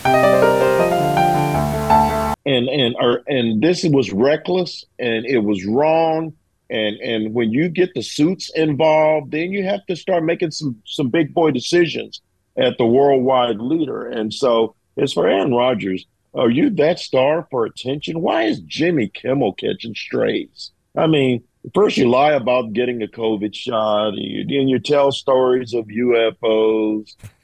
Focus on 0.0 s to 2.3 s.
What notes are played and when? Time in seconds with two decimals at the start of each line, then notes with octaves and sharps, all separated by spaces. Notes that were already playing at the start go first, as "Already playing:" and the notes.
0.05 C3 G5
0.14 D#5
0.23 G3 D5
0.33 C5
0.42 G3 A#4
0.61 G3 C5
0.79 F3 D#5
0.91 F5
0.98 D3
1.04 F5
1.17 F3 G5
1.34 D3
1.54 D2
1.72 A3
1.90 D2 A5
2.09 A3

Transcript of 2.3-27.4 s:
And and or and this was reckless and it was wrong And and when you get the suits involved, then you have to start making some some big boy decisions at the worldwide leader. And so as for Aaron Rodgers, are you that star for attention? Why is Jimmy Kimmel catching strays? I mean, first you lie about getting a COVID shot, and you, and you tell stories of UFOs,